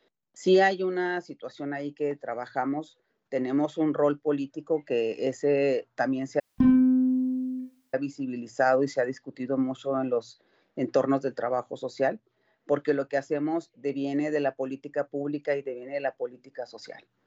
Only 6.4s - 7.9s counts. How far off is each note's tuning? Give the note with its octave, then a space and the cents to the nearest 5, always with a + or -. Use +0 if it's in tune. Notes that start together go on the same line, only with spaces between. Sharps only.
C4 -35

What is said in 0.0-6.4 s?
Si hay una situación ahí que trabajamos, tenemos un rol político que ese también se